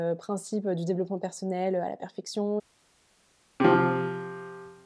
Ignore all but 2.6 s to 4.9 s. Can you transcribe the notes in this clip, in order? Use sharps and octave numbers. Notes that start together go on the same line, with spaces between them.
C3 F3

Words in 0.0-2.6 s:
principes du développement personnel à la perfection.